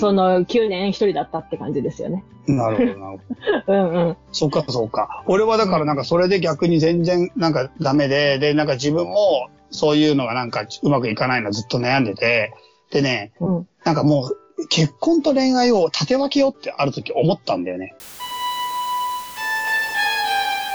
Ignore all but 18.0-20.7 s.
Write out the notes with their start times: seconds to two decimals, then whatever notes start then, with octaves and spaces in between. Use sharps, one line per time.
18.20 B5
19.37 A5
19.66 A5
19.96 G#5
20.26 G5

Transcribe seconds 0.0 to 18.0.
その9年一人だったって感じですよね。なるほどなるほど。うんうん。そうかそうか。俺はだからなんかそれで逆に全然なんかダメで、で、なんか自分もそういうのがなんかうまくいかないのずっと悩んでて、でね、うん。なんかもう結婚と恋愛を立て分けようってある時思ったんだよね。